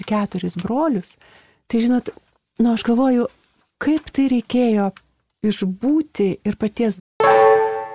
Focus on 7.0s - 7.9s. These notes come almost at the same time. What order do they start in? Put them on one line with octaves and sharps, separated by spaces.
A4 C#5 G5 A5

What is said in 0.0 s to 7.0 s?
ir keturis brolius, tai žinot, nu aš galvoju, kaip tai reikėjo išbūti ir paties